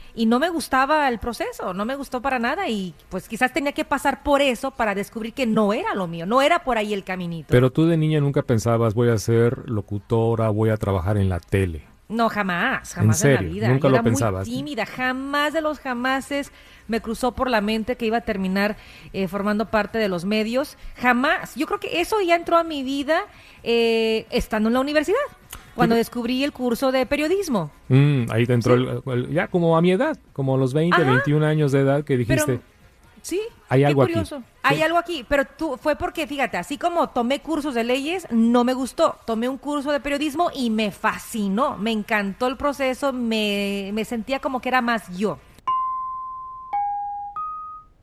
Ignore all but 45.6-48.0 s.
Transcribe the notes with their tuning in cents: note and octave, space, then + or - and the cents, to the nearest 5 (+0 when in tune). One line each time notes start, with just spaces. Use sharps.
C6 -15
G#5 -35
D#6 +5